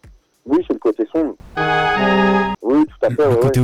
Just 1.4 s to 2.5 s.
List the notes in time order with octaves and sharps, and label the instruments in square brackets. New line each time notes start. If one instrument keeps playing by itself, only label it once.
[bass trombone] D#3 [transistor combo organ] G#4 [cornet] F#5
[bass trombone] C3 [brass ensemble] G3 [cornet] A#5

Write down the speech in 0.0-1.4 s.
Oui, c'est le côté sombre.